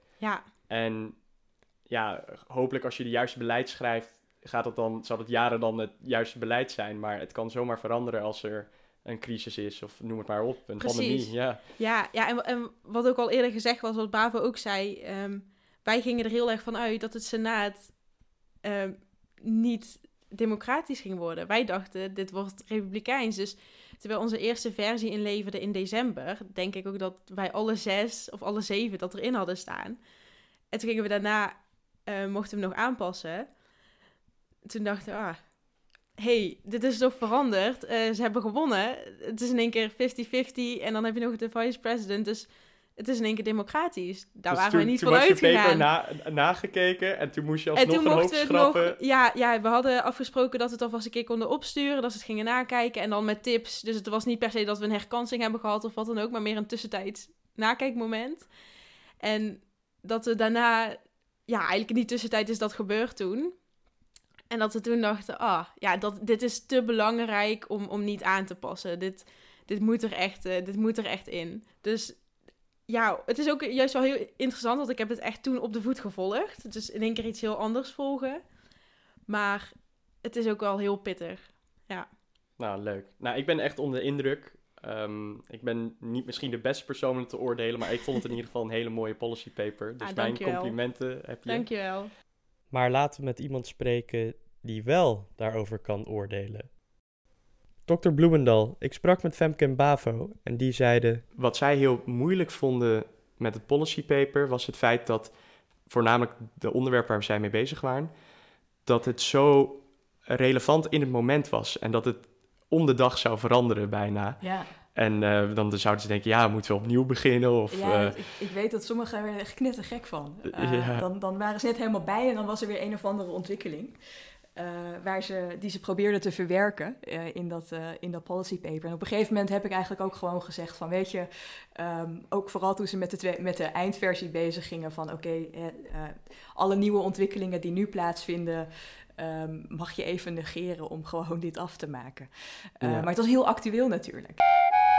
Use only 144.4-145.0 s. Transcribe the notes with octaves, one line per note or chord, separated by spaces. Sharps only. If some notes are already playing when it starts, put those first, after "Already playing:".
Already playing: F5 G5
F#5 G#5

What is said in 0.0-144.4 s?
Ja. En ja, hopelijk als je de juiste beleid schrijft, gaat het dan, zal het jaren dan het juiste beleid zijn. Maar het kan zomaar veranderen als er een crisis is, of noem het maar op, een pandemie. Ja, ja, ja en, en, wat ook al eerder gezegd was, wat Bavo ook zei, um, wij gingen er heel erg van uit dat het Senaat um, niet democratisch ging worden. Wij dachten, dit wordt republikeins. Dus terwijl onze eerste versie inleverde in december, denk ik ook dat wij alle zes of alle zeven dat erin hadden staan. En toen gingen we daarna, uh, mochten we nog aanpassen. Toen dachten we, ah, hey, dit is toch veranderd? Uh, ze hebben gewonnen. Het is in één keer 50-50 en dan heb je nog de vice president. Dus het is in één keer democratisch. Daar dus waren we niet van uitgegaan. Toen was je na, nagekeken en toen moest je alsnog een hoop schrappen. Nog, ja, ja, we hadden afgesproken dat we het alvast een keer konden opsturen. Dat ze het gingen nakijken en dan met tips. Dus het was niet per se dat we een herkansing hebben gehad of wat dan ook. Maar meer een tussentijds nakijkmoment. En dat we daarna... Ja, eigenlijk in die tussentijd is dat gebeurd toen. En dat we toen dachten, ah, ja, dat, dit is te belangrijk om, om niet aan te passen. Dit, dit, moet er echt, uh, dit moet er echt in. Dus ja, het is ook juist wel heel interessant, want ik heb het echt toen op de voet gevolgd. Dus in één keer iets heel anders volgen. Maar het is ook wel heel pittig, ja. Nou, leuk. Nou, ik ben echt onder de indruk. Um, ik ben niet misschien de beste persoon om te oordelen, maar ik vond het in ieder geval een hele mooie policy paper. Dus ah, mijn complimenten heb je. Dankjewel. Maar laten we met iemand spreken die wel daarover kan oordelen. Dr. Bloemendal, ik sprak met Femke en Bavo en die zeiden... Wat zij heel moeilijk vonden met het policy paper was het feit dat, voornamelijk de onderwerpen waar zij mee bezig waren, dat het zo relevant in het moment was en dat het om de dag zou veranderen bijna. Ja. En uh, dan zouden ze denken, ja, moeten we opnieuw beginnen? Of, ja, uh, ik, ik, weet dat sommigen er echt knettergek van. Uh, ja. dan, dan waren ze net helemaal bij en dan was er weer een of andere ontwikkeling. Uh, waar ze, die ze probeerden te verwerken uh, in, dat, uh, in dat policy paper. En op een gegeven moment heb ik eigenlijk ook gewoon gezegd van, weet je, um, ook vooral toen ze met de, twee, met de eindversie bezig gingen van, oké, okay, alle nieuwe ontwikkelingen die nu plaatsvinden, um, mag je even negeren om gewoon dit af te maken. Ja. Maar het was heel actueel natuurlijk.